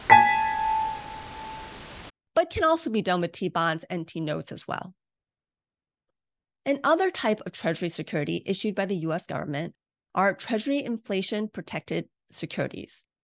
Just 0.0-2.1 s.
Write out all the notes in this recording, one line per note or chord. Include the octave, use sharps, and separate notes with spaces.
G#5 A5 B6